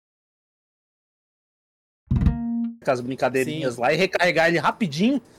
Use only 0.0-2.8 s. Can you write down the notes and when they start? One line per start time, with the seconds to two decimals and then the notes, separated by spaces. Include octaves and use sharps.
2.11 B2
2.16 A#3
2.21 D#3
2.26 A#3